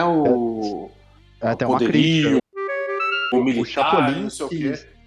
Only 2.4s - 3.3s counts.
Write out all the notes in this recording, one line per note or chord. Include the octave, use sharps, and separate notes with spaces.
G4
C#5
G4
E6
F6